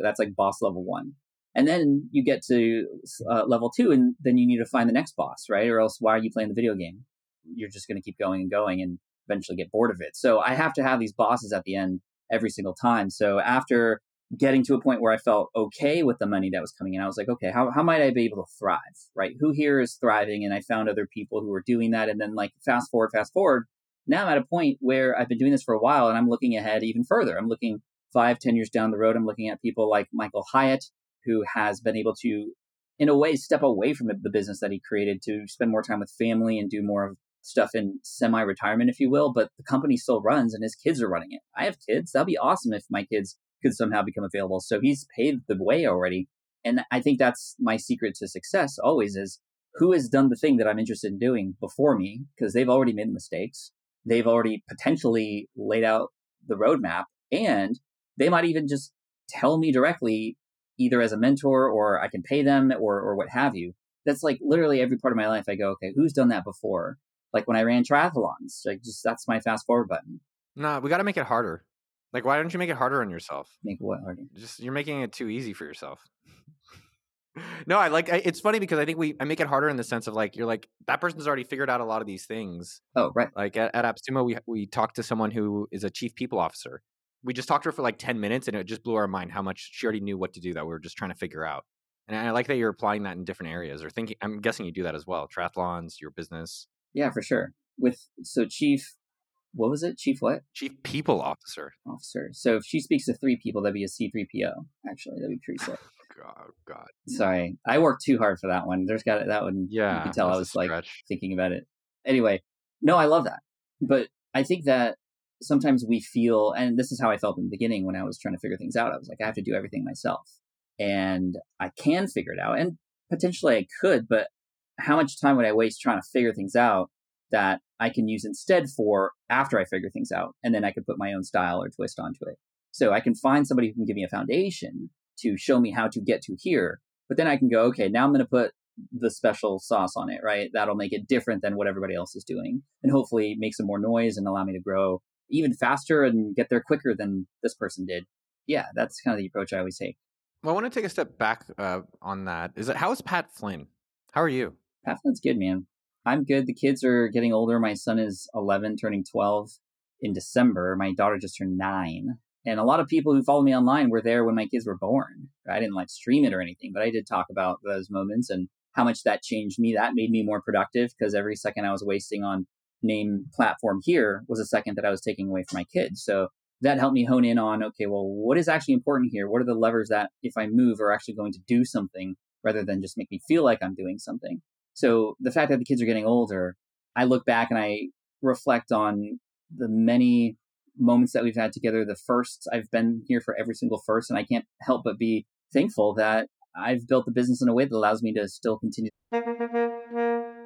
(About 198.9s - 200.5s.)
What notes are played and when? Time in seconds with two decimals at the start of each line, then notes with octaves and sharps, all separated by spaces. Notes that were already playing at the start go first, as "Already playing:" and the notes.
199.13 A#3
199.26 A#3
199.40 A#3
199.53 A#3
199.93 A#3